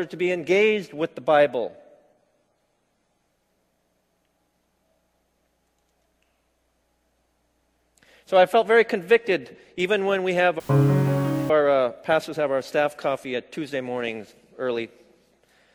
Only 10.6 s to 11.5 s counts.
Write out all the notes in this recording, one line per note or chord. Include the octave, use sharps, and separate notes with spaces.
G#2 C#3
F#3
C#4
D#4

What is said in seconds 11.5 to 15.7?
our uh, pastors have our staff coffee at Tuesday mornings early